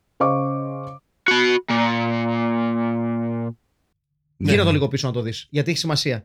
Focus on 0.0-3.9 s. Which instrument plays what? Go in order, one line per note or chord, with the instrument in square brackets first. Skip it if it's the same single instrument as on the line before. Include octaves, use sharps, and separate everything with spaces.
[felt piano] C#3 C5 D#5 F5 C#6 D6
[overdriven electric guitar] F#4 B5
A#2